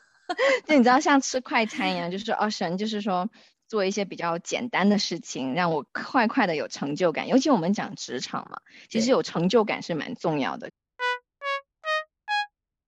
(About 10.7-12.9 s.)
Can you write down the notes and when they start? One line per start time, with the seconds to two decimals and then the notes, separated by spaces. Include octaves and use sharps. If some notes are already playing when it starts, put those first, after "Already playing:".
11.00 B4
11.43 C#5
11.86 D#5
12.28 G#5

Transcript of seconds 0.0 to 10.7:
就你知道，像吃快餐一样，就是哦，神就是说做一些比较简单的事情，让我快快的有成就感。尤其我们讲职场嘛，其实有成就感是蛮重要的。